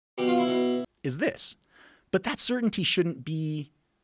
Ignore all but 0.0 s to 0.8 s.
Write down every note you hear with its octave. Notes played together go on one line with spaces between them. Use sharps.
B2 G4
F4
E4
B2